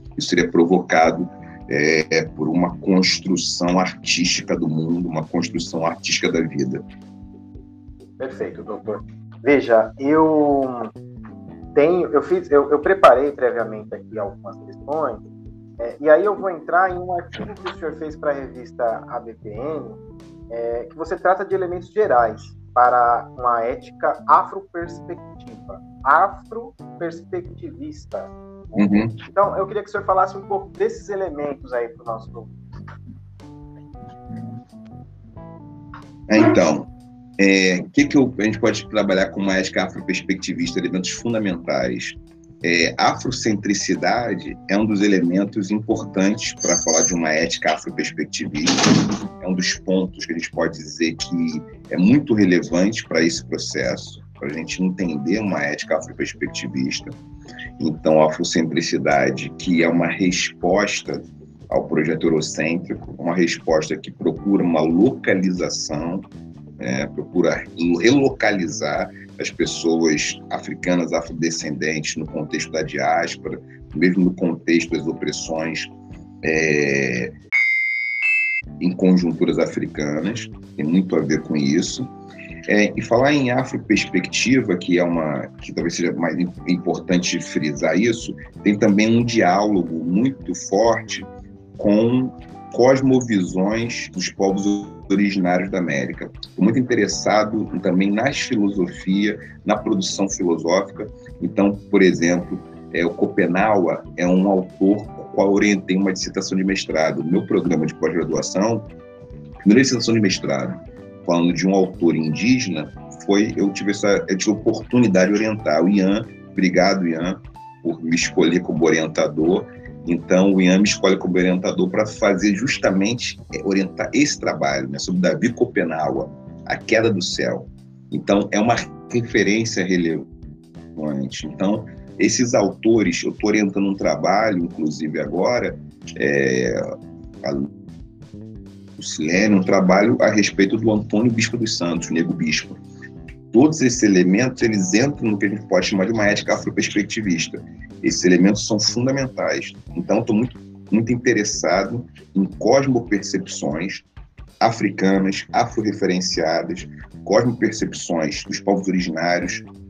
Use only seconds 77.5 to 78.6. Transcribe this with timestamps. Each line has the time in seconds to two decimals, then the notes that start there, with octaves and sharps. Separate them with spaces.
77.53 C7 C#7
78.23 E7